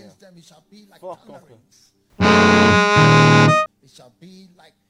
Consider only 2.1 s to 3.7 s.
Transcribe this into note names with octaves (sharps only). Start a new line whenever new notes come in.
F#2 G#3 A3
A#2 D#3
D#5